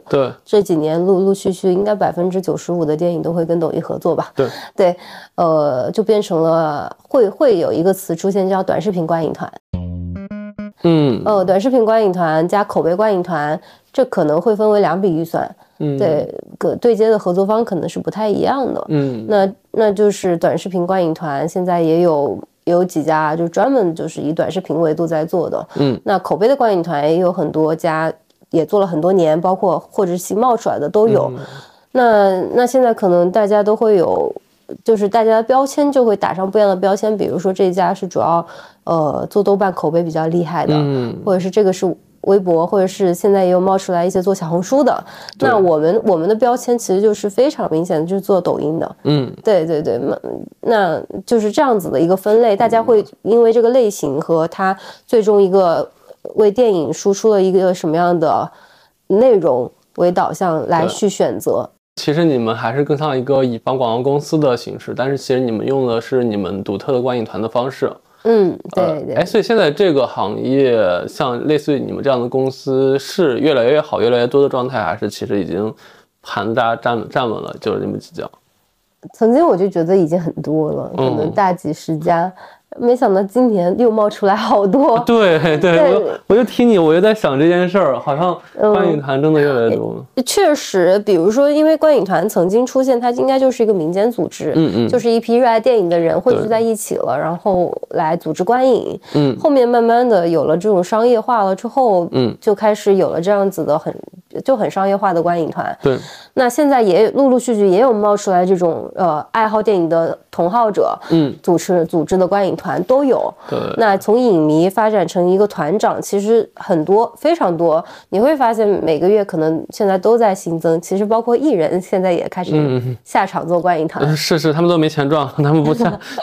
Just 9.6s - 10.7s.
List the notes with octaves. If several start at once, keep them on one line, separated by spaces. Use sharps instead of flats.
F2
G3
G#3
G#3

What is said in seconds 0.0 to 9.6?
对，这几年陆陆续续，应该百分之九十五的电影都会跟抖音合作吧？对，对，呃，就变成了会会有一个词出现叫短视频观影团。